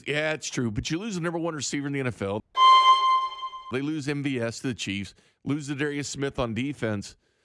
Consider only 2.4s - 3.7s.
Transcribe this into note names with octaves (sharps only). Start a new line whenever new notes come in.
C6